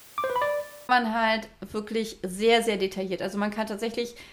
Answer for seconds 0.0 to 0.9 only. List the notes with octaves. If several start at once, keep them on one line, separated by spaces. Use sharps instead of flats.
D6
C5
B4
B5
D5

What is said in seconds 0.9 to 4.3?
man halt wirklich sehr, sehr detailliert, also man kann tatsächlich